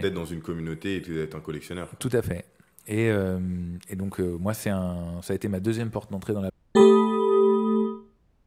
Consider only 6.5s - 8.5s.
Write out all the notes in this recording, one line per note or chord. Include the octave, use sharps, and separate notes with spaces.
A3 G4 A4 B5 D#6